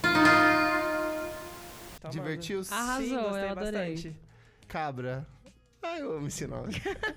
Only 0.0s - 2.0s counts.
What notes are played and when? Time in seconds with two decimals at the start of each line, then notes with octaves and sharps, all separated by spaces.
0.04 F4
0.15 D#4
0.25 F4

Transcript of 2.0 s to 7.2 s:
Tá. Divertiu-se? Arrasou, Sim, gostei eu adorei. bastante. Cabra, Ai, eu amo esse nome.